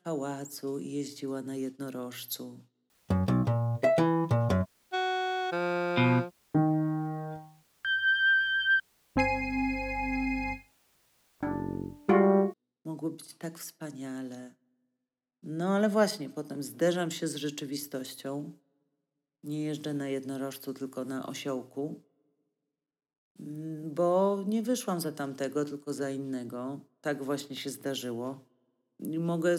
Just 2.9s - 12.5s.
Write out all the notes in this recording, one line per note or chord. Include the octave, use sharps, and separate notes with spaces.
F#2
B1
A#2
E5
E3
A#2
F#2
F#4
F3
B2
D#3
G6
G1 C4 G#5 C7 D#7
F#1 D4
G3 G#3 F4 F#4